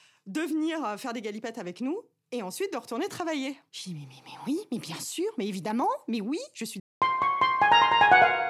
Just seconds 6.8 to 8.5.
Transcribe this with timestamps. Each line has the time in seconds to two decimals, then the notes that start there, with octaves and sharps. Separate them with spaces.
7.02 C6
7.22 C#6
7.41 C6
7.62 G#5
7.72 A#5
7.82 C6
7.91 A#5
8.01 G#5
8.12 F#5
8.22 F5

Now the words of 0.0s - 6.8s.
de venir faire des galipettes avec nous et ensuite de retourner travailler. Je dis, mais, mais, mais oui, mais bien sûr, mais évidemment, mais oui, je suis